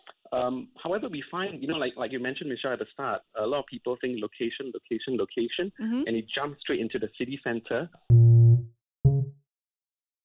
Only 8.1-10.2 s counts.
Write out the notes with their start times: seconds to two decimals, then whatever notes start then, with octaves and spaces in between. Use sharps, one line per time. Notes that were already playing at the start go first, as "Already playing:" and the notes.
Already playing: A#2
9.05 C#3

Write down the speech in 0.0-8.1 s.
um, however, we find, you know, like like you mentioned, Michelle, at the start, a lot of people think location, location, location, mm-hmm. and it jumps straight into the city center.